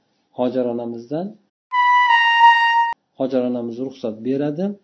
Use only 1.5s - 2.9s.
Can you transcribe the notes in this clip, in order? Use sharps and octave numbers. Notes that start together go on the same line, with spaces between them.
B5
A#5
A#5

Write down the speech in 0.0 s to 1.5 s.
hojar onamizdan